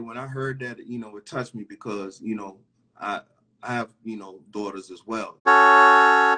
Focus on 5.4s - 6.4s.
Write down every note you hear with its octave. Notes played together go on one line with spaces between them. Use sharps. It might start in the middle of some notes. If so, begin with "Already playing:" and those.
C#4 F#4 A4 C#5